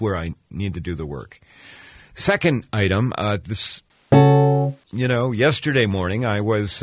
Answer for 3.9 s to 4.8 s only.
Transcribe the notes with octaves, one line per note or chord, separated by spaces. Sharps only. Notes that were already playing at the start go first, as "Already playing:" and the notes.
C#3 C#4 F#4 A4